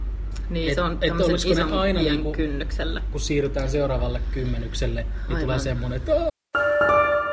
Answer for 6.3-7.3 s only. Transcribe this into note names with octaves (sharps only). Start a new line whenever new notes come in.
D5 F6
F6
D6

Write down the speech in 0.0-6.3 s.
Niin, et, se on tämmöisen ison aina niin kuin, kynnyksellä. Kun siirrytään seuraavalle kymmenykselle, niin Aivan. tulee semmoinen, että